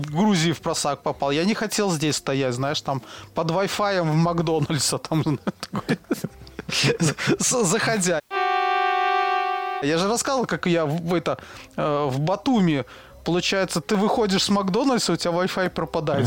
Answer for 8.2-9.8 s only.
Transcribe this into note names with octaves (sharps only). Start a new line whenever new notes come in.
F#4 G4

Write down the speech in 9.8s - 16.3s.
Я же рассказывал, как я в, это, э, в Батуми Получается, ты выходишь с Макдональдса, у тебя Wi-Fi пропадает.